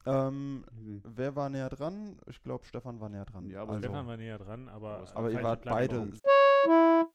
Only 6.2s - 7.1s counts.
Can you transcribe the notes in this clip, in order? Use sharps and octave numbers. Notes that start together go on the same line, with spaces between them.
C#5
E4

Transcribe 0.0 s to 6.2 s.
Ähm, Mhm. wer war näher dran? Ich glaube, Stefan war näher dran. Ja, aber also, Stefan war näher dran, aber. Aber aber ihr wart beide Punkt.